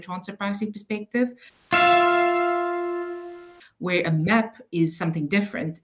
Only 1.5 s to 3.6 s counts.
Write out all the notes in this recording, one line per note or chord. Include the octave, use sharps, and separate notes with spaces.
F4 E5 F5